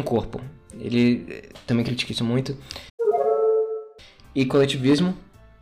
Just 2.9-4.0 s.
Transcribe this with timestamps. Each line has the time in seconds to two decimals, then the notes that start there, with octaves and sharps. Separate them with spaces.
2.99 A#4
3.06 G#4
3.12 F5
3.19 C#5
3.25 A4